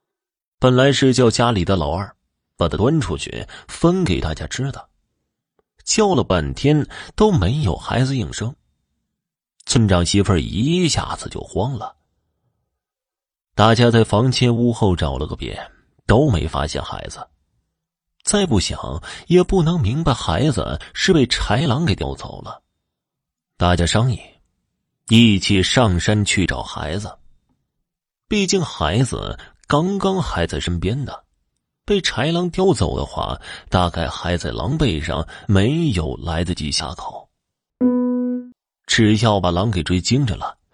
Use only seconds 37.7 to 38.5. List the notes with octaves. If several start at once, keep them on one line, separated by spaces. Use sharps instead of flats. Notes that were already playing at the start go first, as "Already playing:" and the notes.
B3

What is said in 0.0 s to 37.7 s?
本来是叫家里的老二把它端出去分给大家吃的，叫了半天都没有孩子应声。村长媳妇儿一下子就慌了。大家在房前屋后找了个遍，都没发现孩子。再不想也不能明白孩子是被豺狼给叼走了。大家商议，一起上山去找孩子。毕竟孩子刚刚还在身边呢，被豺狼叼走的话，大概还在狼背上，没有来得及下口。